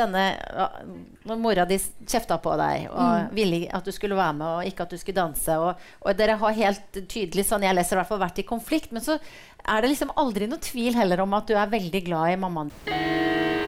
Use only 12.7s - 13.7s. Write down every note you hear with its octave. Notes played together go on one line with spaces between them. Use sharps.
D#3 E4 G#4 F#5